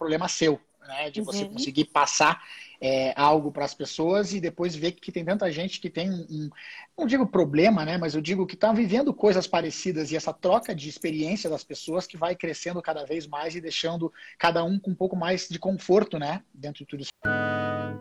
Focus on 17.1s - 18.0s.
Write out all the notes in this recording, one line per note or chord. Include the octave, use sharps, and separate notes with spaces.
G#2 D3 B3 D#5 F#6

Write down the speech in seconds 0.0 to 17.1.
problema seu né? De você uhum. conseguir passar é, algo para as pessoas e depois ver que tem tanta gente que tem um, não digo problema, né? Mas eu digo que está vivendo coisas parecidas e essa troca de experiência das pessoas que vai crescendo cada vez mais e deixando cada um com um pouco mais de conforto, né? Dentro de tudo isso.